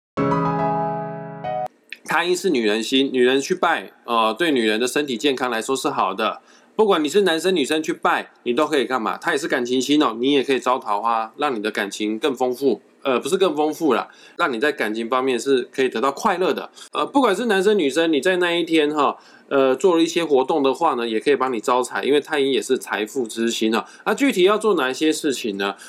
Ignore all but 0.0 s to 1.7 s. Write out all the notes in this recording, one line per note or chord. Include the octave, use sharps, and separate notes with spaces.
C#3 E3 G#3 C#4 C#6 E6
B5 D#6
G#5 B5
E5 G#5
D#5 F#5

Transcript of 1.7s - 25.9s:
太阴是女人心，女人去拜，呃，对女人的身体健康来说是好的。不管你是男生女生去拜，你都可以干嘛？它也是感情心哦，你也可以招桃花，让你的感情更丰富。呃，不是更丰富了，让你在感情方面是可以得到快乐的。呃，不管是男生女生，你在那一天哈，呃，做了一些活动的话呢，也可以帮你招财，因为太阴也是财富之星啊。那具体要做哪些事情呢？